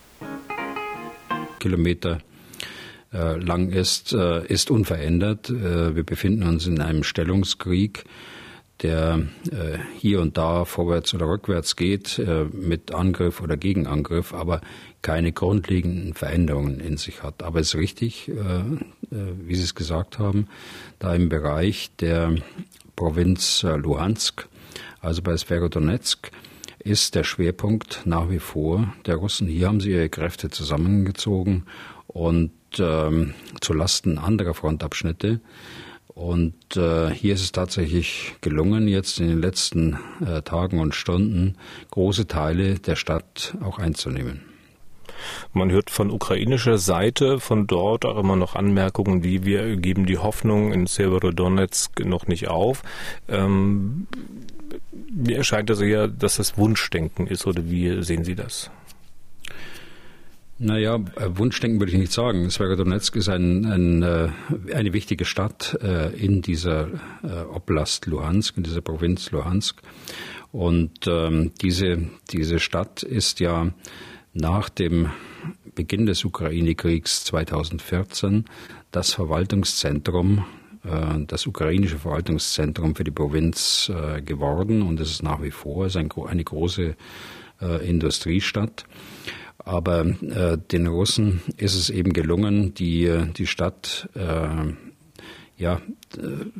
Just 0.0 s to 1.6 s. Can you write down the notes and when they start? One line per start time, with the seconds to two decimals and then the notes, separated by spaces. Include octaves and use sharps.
0.21 D#3 G#3 C#4
0.50 G#4
0.58 G#3 C#4 F4 A#4
0.76 G#4
0.94 D#3 A#3 F4
1.31 D#3 A#3 F4 C5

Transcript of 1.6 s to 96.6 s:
Kilometer äh, lang ist, äh, ist unverändert. Äh, wir befinden uns in einem Stellungskrieg, der hier und da vorwärts oder rückwärts geht, mit Angriff oder Gegenangriff, aber keine grundlegenden Veränderungen in sich hat. Aber es ist richtig, wie Sie es gesagt haben, da im Bereich der Provinz Luhansk, also bei Sverodonetsk, ist der Schwerpunkt nach wie vor der Russen. Hier haben sie ihre Kräfte zusammengezogen und ähm, zu Lasten anderer Frontabschnitte. Und äh, hier ist es tatsächlich gelungen, jetzt in den letzten äh, Tagen und Stunden große Teile der Stadt auch einzunehmen. Man hört von ukrainischer Seite von dort auch immer noch Anmerkungen, wie wir geben die Hoffnung in Severodonetsk noch nicht auf. Ähm, mir erscheint also ja, dass das Wunschdenken ist, oder wie sehen Sie das? Naja, äh, Wunschdenken würde ich nicht sagen. Sverodonetsk ist ein, ein, äh, eine wichtige Stadt äh, in dieser Oblast Luhansk, in dieser Provinz Luhansk. Und ähm, diese, diese Stadt ist ja nach dem Beginn des Ukraine-Kriegs 2014 das Verwaltungszentrum, das ukrainische Verwaltungszentrum für die Provinz geworden. Und es ist nach wie vor ist eine große Industriestadt. Aber äh, den Russen ist es eben gelungen, die, die Stadt, äh, ja,